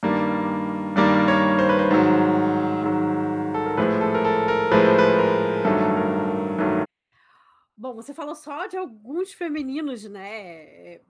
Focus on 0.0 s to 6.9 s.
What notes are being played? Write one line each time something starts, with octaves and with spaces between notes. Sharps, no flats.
G2 D#3 G3 A#3 D5
G2 D#3 G3 A#3 D5
C#5
C5
B4
C5
G#2 D#3 F#3
G#2 D#3 F#3
A4
A#4
A2 F3 G#3 B4
A4
A#4
A4
A#4
A2 F3 G#3 B4
C5
B4
A#4
G2 D#3 F#3 A3 A4
A#4
A#4
G2 D#3 F#3 A3